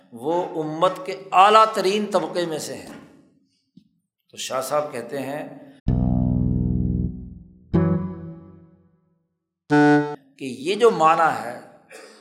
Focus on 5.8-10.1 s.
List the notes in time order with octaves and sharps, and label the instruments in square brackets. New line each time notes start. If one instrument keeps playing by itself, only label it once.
[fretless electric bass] E1 B1
F#2 E3 F#3
[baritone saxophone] D3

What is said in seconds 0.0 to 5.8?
وہ امت کے اعلیٰ ترین طبقے میں سے ہیں۔ تو شاہ صاحب کہتے ہیں